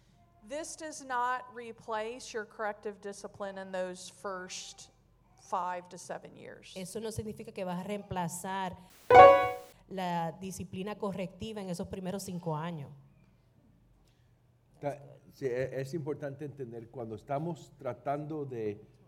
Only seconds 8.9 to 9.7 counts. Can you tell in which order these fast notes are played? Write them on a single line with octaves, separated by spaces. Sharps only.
B4 F#5 C#5